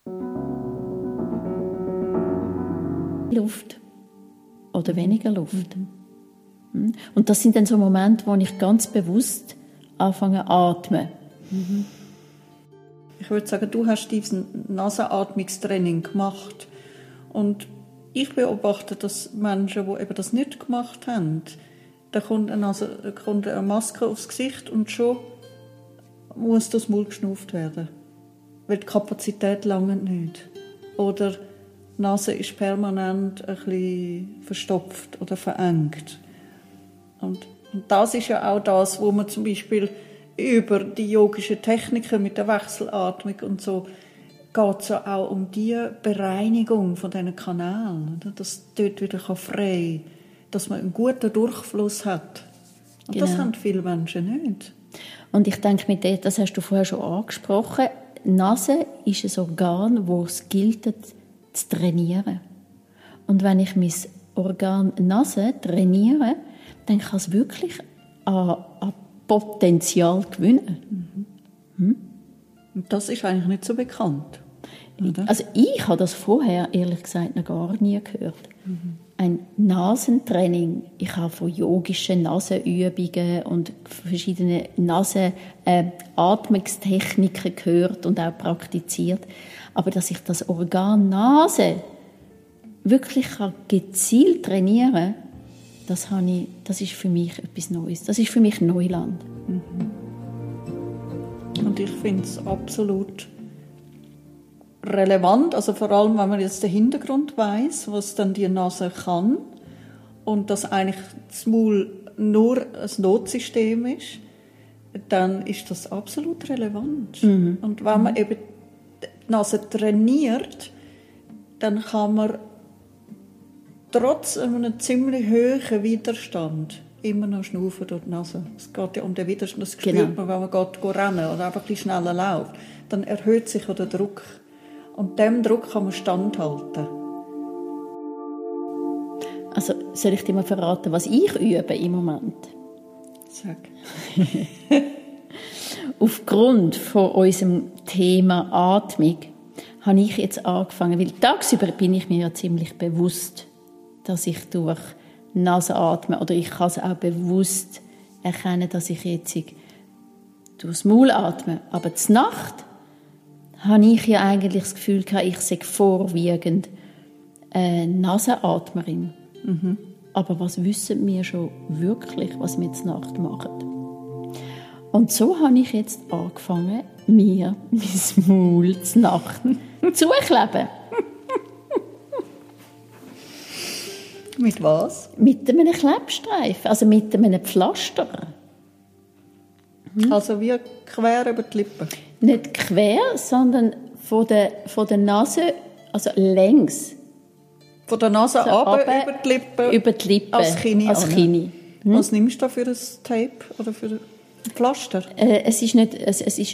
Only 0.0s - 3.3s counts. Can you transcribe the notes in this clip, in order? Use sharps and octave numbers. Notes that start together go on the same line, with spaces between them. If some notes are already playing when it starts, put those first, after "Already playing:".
F#3
B3
C#2
B3
B2
F#3
F#3
B3
A#1
A#1
F#3
F#3
F#3
F#3
F#3
A#1
F#2
F#2
B3
E3
C#3
E3
C#3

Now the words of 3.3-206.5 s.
Luft oder weniger Luft. Mhm. Und das sind dann so Momente, wo ich ganz bewusst anfange zu atmen. Mhm. Ich würde sagen, du hast dieses Nasenatmungstraining gemacht und ich beobachte, dass Menschen, die eben das nicht gemacht haben, da kommt eine, Nase, kommt eine Maske aufs Gesicht und schon muss das Mund geschnauft werden. Weil die Kapazität lange nicht. Oder die Nase ist permanent ein bisschen verstopft oder verengt. Und, und das ist ja auch das, wo man zum Beispiel über die yogischen Techniken mit der Wechselatmung und so geht es ja auch um die Bereinigung von diesen Kanälen, dass dort wieder frei dass man einen guten Durchfluss hat. Und genau. das haben viele Menschen nicht. Und ich denke, mit dem, das hast du vorher schon angesprochen, Nase ist ein Organ, wo es gilt zu trainieren. Und wenn ich mein Organ Nase trainiere, dann kann es wirklich an, an Potenzial gewinnen. Mhm. Hm? Und das ist eigentlich nicht so bekannt. Oder? Also ich habe das vorher ehrlich gesagt noch gar nie gehört. Mhm. Ein Nasentraining. Ich habe von yogischen Nasenübungen und verschiedenen Nasenatmungstechniken äh, gehört und auch praktiziert. Aber dass ich das Organ Nase wirklich gezielt trainieren kann, das, habe ich, das ist für mich etwas Neues. Das ist für mich Neuland. Mhm. Und ich finde es absolut relevant, also vor allem, wenn man jetzt den Hintergrund weiß, was dann die Nase kann und dass eigentlich das Maul nur ein Notsystem ist, dann ist das absolut relevant. Mhm. Und wenn man eben die Nase trainiert, dann kann man trotz einem ziemlich hohen Widerstand immer noch schnaufen durch die Nase. Es geht ja um den Widerstand, das spürt genau. man, wenn man geht, geht rennen oder einfach ein bisschen schneller läuft. Dann erhöht sich der Druck. Und dem Druck kann man standhalten. Also soll ich dir mal verraten, was ich übe im Moment? Sag. Aufgrund von unserem Thema Atmung habe ich jetzt angefangen, weil tagsüber bin ich mir ja ziemlich bewusst, dass ich durch Nase atme oder ich kann es auch bewusst erkennen, dass ich jetzt durchs Maul atme. Aber zur Nacht habe ich ja eigentlich das Gefühl gehabt, ich sei vorwiegend eine Nasenatmerin. Mhm. Aber was wissen wir schon wirklich, was wir jetzt Nacht machen? Und so habe ich jetzt angefangen, mir mein Maul zu Nacht zukleben. Mit was? Mit einem Klebstreifen, also mit einem Pflaster. Mhm. Also wie quer über die Lippen? Nicht quer, sondern von der, von der Nase, also längs. Von der Nase also ab, über die Lippen? Über die Lippen. Als Kini. Als Kini. Hm? Was nimmst du da für ein Tape? Oder für Pflaster? Äh, es ist nicht, es, es ist